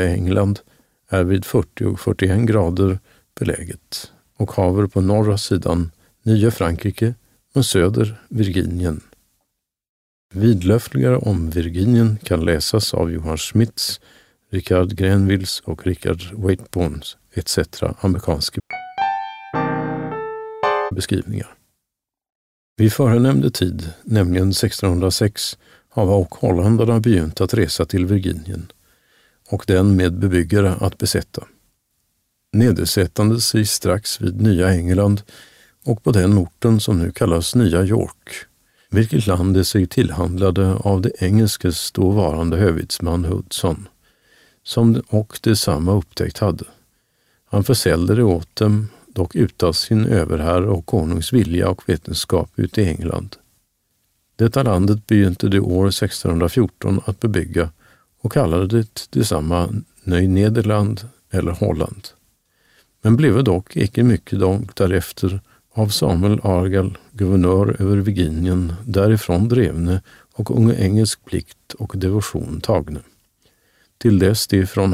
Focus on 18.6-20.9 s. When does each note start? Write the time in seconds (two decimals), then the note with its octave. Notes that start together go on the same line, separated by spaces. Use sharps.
18.71 F#5 C#7
18.98 G5 A5
19.53 B1 D#3 C4 A5 D6
20.11 A4
20.63 G#4 C5 D5 F#5 A5 C6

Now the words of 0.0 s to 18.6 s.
England är vid 40 och 41 grader beläget och haver på norra sidan Nya Frankrike och söder Virginien. Vidlöftigare om Virginien kan läsas av Johan Schmitz, Richard Grenvilles och Richard Waitbones etc. amerikanska